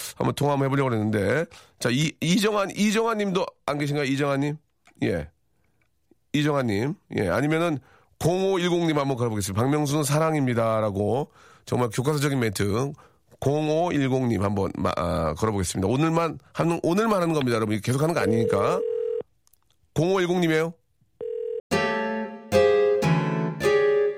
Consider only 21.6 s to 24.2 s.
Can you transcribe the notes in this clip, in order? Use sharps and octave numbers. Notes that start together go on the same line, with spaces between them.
A3 G4 A4 C#5 F5
G4 G#4 C5 F5
D3 E3 F#3 A3 C#4 E4
G4 G#4 C#5 D5